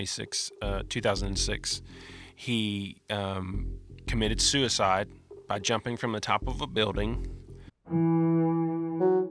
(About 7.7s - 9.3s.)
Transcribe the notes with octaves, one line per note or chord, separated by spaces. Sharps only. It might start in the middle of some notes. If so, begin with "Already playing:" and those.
E3
F#3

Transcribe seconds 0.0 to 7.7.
six, uh, two thousand and six, he um, committed suicide by jumping from the top of a building